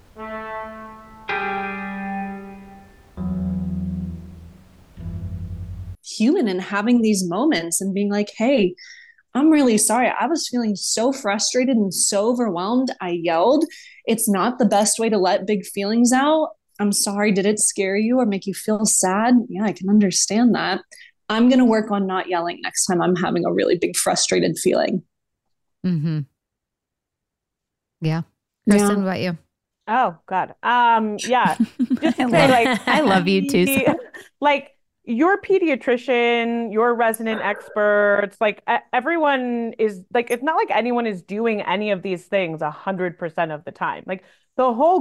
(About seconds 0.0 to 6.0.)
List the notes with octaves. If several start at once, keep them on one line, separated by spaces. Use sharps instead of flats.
A3
G3 G4 G#4
E2 F#3
G1 F2 A#2 E3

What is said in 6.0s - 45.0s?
human and having these moments and being like, "Hey, I'm really sorry. I was feeling so frustrated and so overwhelmed. I yelled. It's not the best way to let big feelings out. I'm sorry. Did it scare you or make you feel sad? Yeah, I can understand that. I'm going to work on not yelling next time I'm having a really big frustrated feeling. Mm-hmm. Yeah. Kristin, yeah. what about you? Oh God. Um, yeah. Just say, like I love you too. like your pediatrician, your resident experts, like everyone is like, it's not like anyone is doing any of these things a hundred percent of the time. Like the whole